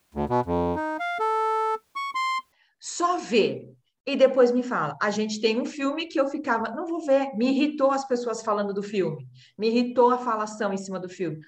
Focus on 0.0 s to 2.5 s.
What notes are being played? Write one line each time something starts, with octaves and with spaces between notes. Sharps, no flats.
D2
B2
F2
D#4
F5
A4
C#6
C6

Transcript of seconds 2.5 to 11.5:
só vê. E depois me fala, a gente tem um filme que eu ficava, não vou ver, me irritou as pessoas falando do filme, me irritou a falação em cima do filme.